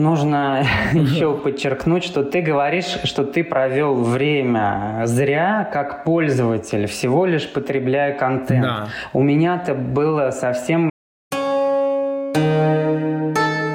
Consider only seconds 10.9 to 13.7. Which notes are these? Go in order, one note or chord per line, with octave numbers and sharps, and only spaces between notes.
C#4
D#3
A4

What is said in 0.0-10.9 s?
нужно еще подчеркнуть, что ты говоришь, что ты провел время зря как пользователь, всего лишь потребляя контент. Да. У меня-то было совсем